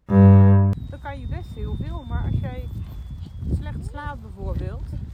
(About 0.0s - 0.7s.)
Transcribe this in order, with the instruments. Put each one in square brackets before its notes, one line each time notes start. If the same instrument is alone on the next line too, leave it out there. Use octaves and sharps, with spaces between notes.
[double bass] G2